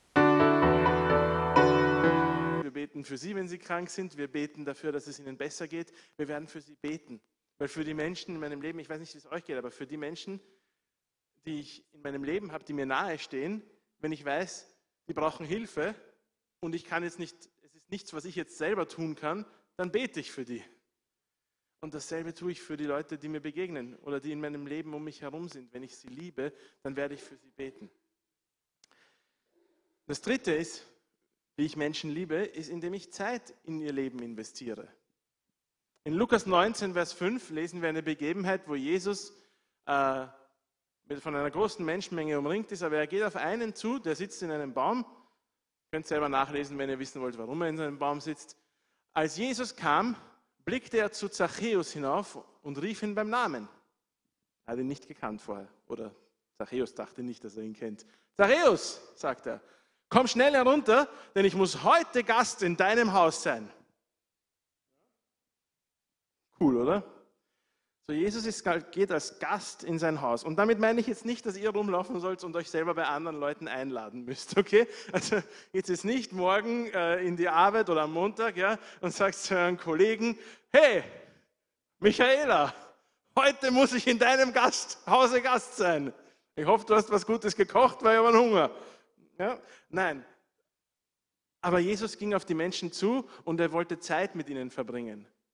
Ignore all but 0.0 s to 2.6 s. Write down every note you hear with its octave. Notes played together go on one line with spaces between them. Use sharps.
D3 D4 F#4
E4 A4
E2 F#4 B4
F#4 B4
E2 A4 D5
D3 F#4 B4
E3